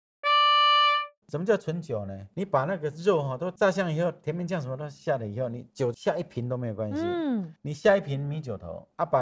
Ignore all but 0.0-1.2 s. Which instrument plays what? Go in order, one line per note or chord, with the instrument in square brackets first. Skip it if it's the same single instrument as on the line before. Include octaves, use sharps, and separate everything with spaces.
[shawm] D5